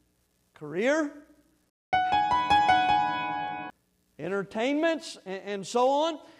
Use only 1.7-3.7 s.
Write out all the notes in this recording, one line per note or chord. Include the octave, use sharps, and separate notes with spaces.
F#5
G#5
B5
G#5
F#5
G#5